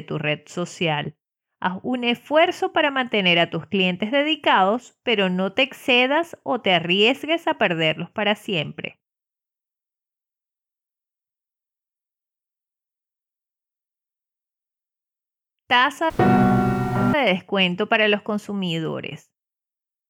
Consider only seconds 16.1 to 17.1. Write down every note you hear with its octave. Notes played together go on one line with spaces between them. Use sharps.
C2 B2 G3 F#4
B2 G3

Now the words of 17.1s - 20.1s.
de descuento para los consumidores.